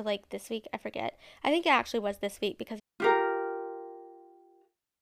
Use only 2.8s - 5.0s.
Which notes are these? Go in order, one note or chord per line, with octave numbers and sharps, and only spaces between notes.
F4 G4 A#4